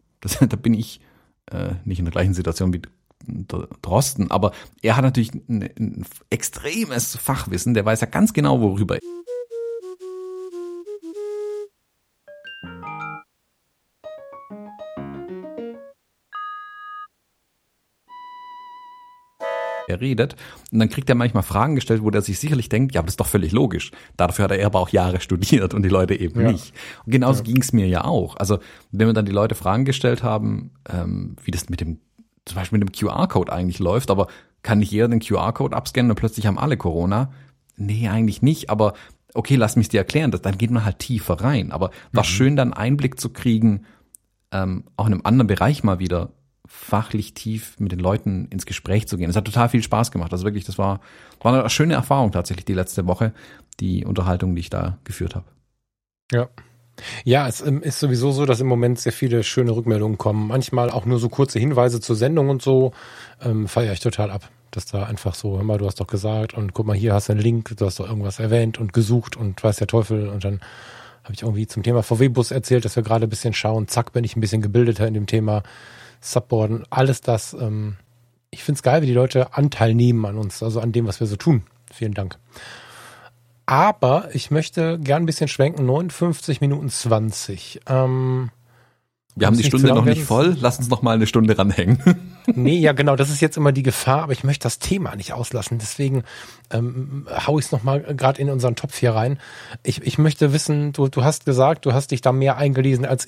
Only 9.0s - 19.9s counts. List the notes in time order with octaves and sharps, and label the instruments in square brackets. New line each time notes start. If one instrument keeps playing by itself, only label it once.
[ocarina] F4
B4
A#4
F#4
F#4
F4
G#4
E4
G#4
[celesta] D5
G6 F7
[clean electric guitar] F2 A#4
[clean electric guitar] D#3 G#3 G#4 [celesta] A#5 D7
[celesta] E6 F6 D7
[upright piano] D#5
C#5
C#6
G#3
G#5
D#5
C#2
F4
F#3
D#4
A#3
C#5
[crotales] D#6 G#6
[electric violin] B5
[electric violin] B4 D#5 [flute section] C#5 E5 A5